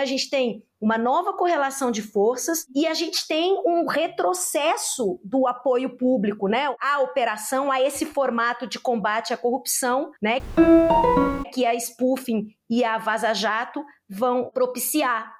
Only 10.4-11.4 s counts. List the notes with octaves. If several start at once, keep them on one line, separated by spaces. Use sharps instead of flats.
E4
A#5
B4
C#4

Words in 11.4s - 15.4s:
Que a spoofing e a Vaza Jato vão propiciar.